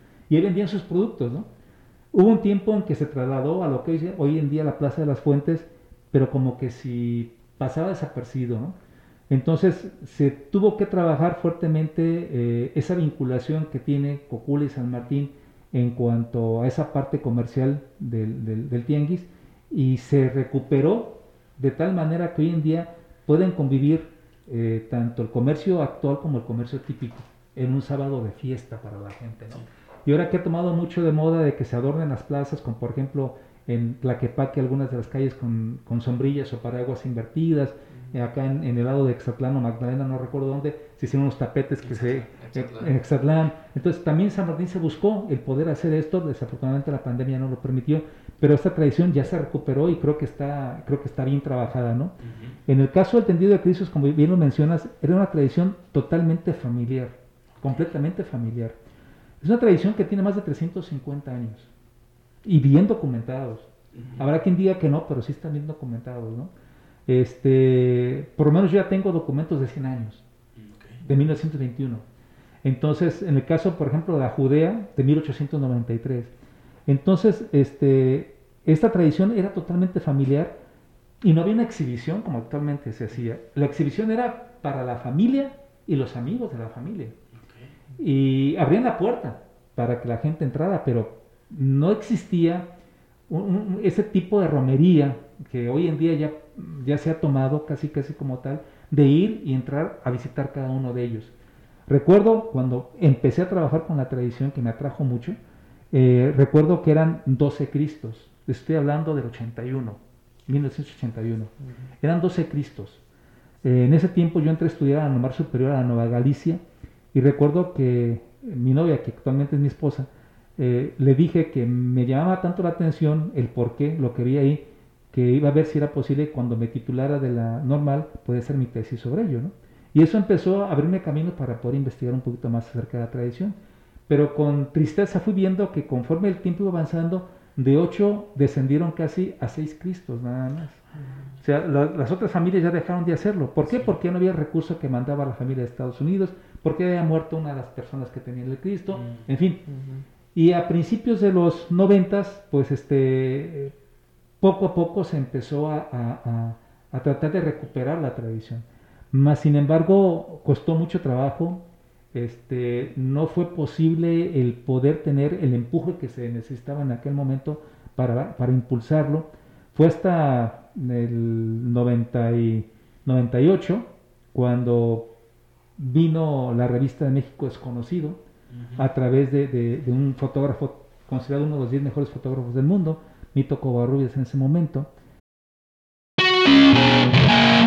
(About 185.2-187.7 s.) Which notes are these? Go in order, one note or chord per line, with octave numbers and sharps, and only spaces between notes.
F#4
C#4 D#5
B2 G#4
E2 C3
A#3 G#4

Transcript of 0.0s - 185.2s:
Y ahí vendían sus productos, ¿no? Hubo un tiempo en que se trasladó a lo que es hoy en día la Plaza de las Fuentes, pero como que si pasaba desapercibido. ¿no? Entonces se tuvo que trabajar fuertemente eh, esa vinculación que tiene Cocula y San Martín en cuanto a esa parte comercial del, tianguis y se recuperó de tal manera que hoy en día pueden convivir eh, tanto el comercio actual como el comercio típico en un sábado de fiesta para la gente. ¿no? Y ahora que ha tomado mucho de moda de que se adornen las plazas con, por ejemplo, en Tlaquepaque algunas de las calles con, con sombrillas o paraguas invertidas, acá en, el lado de Exatlán o Magdalena, no recuerdo dónde, se hicieron unos tapetes que se... En Exatlán. Entonces también San Martín se buscó el poder hacer esto, desafortunadamente la pandemia no lo permitió, pero esta tradición ya se recuperó y creo que está, creo que está bien trabajada, ¿no? En el caso del tendido de Cristo, como bien lo mencionas, era una tradición totalmente familiar, completamente familiar. Es una tradición que tiene más de 350 años y bien documentados. Habrá quien diga que no, pero sí están bien documentados, ¿no? Este, por lo menos yo ya tengo documentos de 100 años, de 1921. Entonces, en el caso, por ejemplo, de la Judea, de 1893. Entonces, este, esta tradición era totalmente familiar y no había una exhibición como actualmente se hacía. La exhibición era para la familia y los amigos de la familia. Y abrían la puerta para que la gente entrara, pero no existía ese tipo de romería que hoy en día ya, ya se ha tomado casi casi como tal, de ir y entrar a visitar cada uno de ellos. Recuerdo cuando empecé a trabajar con la tradición, que me atrajo mucho, eh, recuerdo que eran 12 Cristos. Estoy hablando del 81, 1981. Eran 12 Cristos. Eh, en ese tiempo yo entré a estudiar a la Normal Superior a la Nueva Galicia y recuerdo que mi novia, que actualmente es mi esposa, eh, le dije que me llamaba tanto la atención el por qué, lo que vi ahí, que iba a ver si era posible cuando me titulara de la normal poder hacer mi tesis sobre ello. ¿no? Y eso empezó a abrirme camino para poder investigar un poquito más acerca de la tradición. Pero con tristeza fui viendo que conforme el tiempo iba avanzando, de ocho descendieron casi a seis Cristos nada más. O sea, las otras familias ya dejaron de hacerlo. ¿Por qué? Porque no había recurso que mandaba la familia de Estados Unidos, porque había muerto una de las personas que tenían el Cristo, en fin. Y a principios de los noventas, pues este, poco a poco se empezó a, a tratar de recuperar la tradición. Mas, sin embargo, costó mucho trabajo, este, no fue posible el poder tener el empuje que se necesitaba en aquel momento para, para impulsarlo. Fue hasta el 90 y 98 cuando vino la revista de México Desconocido a través de, un fotógrafo considerado uno de los 10 mejores fotógrafos del mundo, Mito Covarrubias en ese momento,